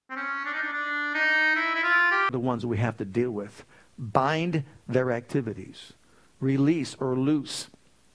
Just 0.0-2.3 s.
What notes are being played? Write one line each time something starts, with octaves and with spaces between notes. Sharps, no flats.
C4
C#4
D4
D#4
D4
D4
D#4
E4
E4
F4
G4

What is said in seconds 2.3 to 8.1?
the ones we have to deal with. Bind their activities, release or loose.